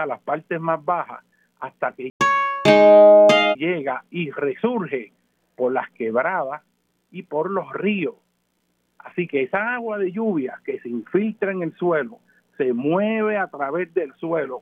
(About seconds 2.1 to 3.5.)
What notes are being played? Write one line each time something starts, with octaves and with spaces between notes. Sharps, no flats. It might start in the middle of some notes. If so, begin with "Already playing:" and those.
C#5
G#3 D#4
D#5 F5